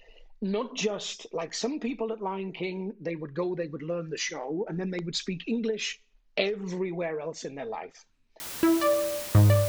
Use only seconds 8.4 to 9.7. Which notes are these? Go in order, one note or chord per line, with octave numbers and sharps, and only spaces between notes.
E4
D5
G#2
D5